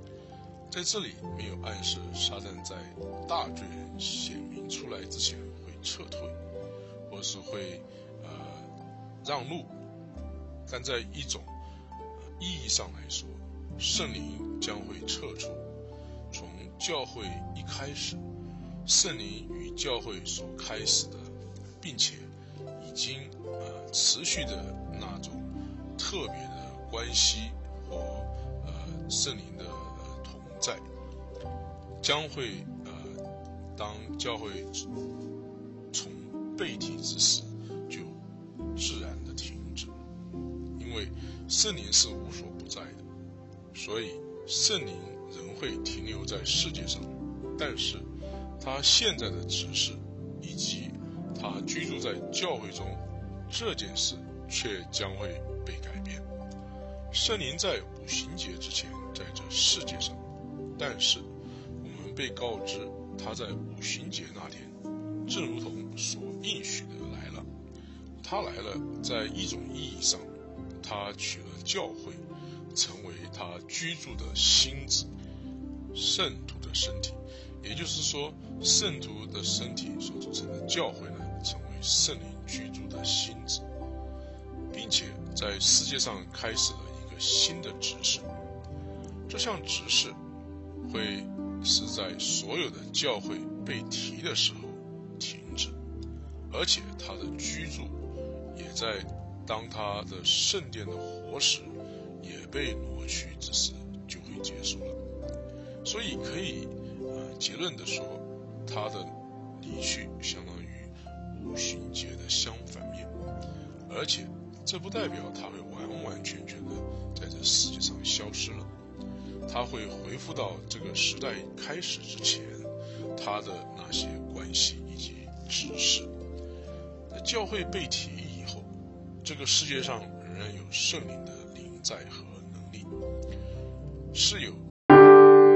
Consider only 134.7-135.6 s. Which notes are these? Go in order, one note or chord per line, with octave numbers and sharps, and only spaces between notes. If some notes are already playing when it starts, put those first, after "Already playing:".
D3 G4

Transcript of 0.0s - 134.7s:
在这里没有暗示撒旦在大罪人显明出来之前会撤退，或是会呃让路，但在一种意义上来说，圣灵将会撤出。从教会一开始，圣灵与教会所开始的，并且已经呃持续的那种特别的关系或呃圣灵的。在将会呃，当教会从被提之时，就自然的停止，因为圣灵是无所不在的，所以圣灵仍会停留在世界上，但是他现在的指示以及他居住在教会中这件事，却将会被改变。圣灵在五旬节之前在这世界上。但是，我们被告知他在五旬节那天，正如同所应许的来了。他来了，在一种意义上，他取了教会，成为他居住的心子，圣徒的身体。也就是说，圣徒的身体所组成的教会呢，成为圣灵居住的心子，并且在世界上开始了一个新的指示。这项指示。会是在所有的教会被提的时候停止，而且他的居住也在当他的圣殿的活石也被挪去之时就会结束了。所以可以呃结论的说，他的离去相当于五旬节的相反面，而且这不代表他会完完全全的在这世界上消失了。他会回复到这个时代开始之前他的那些关系以及指示。在教会被提以后，这个世界上仍然有圣灵的灵在和能力，是有